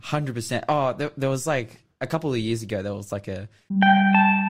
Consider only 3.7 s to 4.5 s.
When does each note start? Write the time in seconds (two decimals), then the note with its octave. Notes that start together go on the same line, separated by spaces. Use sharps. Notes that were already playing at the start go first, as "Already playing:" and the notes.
Already playing: G3
3.82 G5
4.15 A5